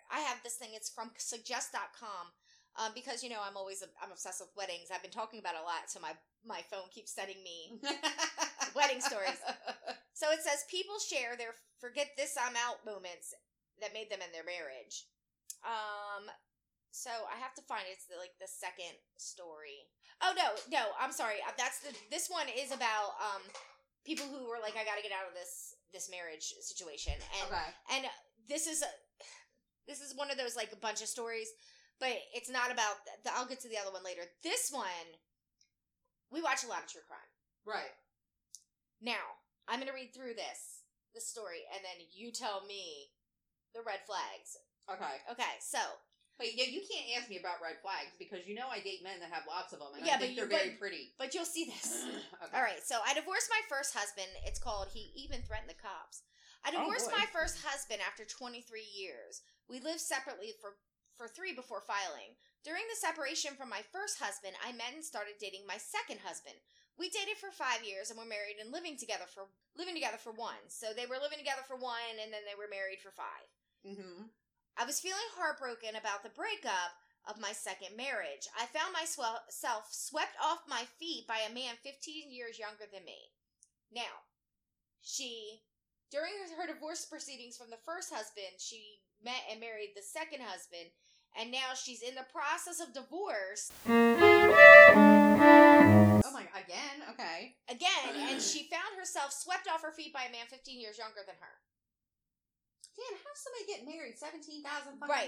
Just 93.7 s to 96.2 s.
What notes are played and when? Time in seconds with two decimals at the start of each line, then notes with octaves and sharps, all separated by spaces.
93.86 A#3
94.18 F4 G#4
94.52 D5 E5
94.92 G#3 D4
95.38 D4 E4
95.85 G#2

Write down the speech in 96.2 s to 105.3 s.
Oh my, again? Okay. Again, and she found herself swept off her feet by a man 15 years younger than her. Dan, how does somebody get married 17,000 fucking Right.